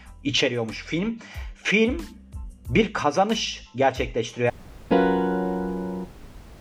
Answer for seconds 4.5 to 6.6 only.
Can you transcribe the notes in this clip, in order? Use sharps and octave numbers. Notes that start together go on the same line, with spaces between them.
F#3 C#4 F4 A#4 B4 F#5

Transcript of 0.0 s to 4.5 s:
içeriyormuş film. Film bir kazanış gerçekleştiriyor.